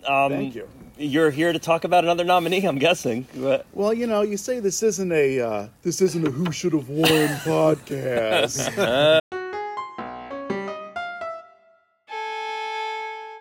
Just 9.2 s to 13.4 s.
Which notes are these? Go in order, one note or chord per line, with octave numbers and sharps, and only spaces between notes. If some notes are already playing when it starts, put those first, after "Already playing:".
F#4
G#4
C6
B1
C#4
G3
D#5
F5
E5
A4 G#5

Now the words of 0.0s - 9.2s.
Um, Thank you. You're here to talk about another nominee, I'm guessing. But- Well, you know, you say this isn't a uh, this isn't a who should have won podcast.